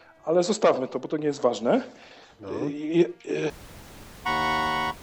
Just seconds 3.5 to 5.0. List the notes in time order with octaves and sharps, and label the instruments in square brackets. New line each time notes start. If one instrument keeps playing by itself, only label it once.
[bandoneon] D#2 F#5 A#5 B5 C#6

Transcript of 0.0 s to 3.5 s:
ale zostawmy to, bo to nie jest ważne. No. I,